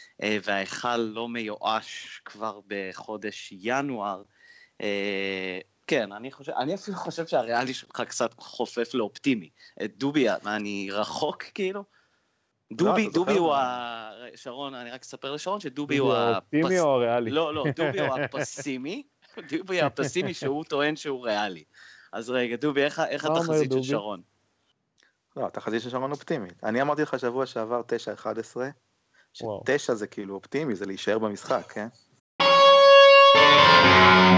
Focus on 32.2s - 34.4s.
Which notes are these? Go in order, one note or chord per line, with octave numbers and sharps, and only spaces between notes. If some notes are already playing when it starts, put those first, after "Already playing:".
C#5
A4 D5
A4 C5
F#2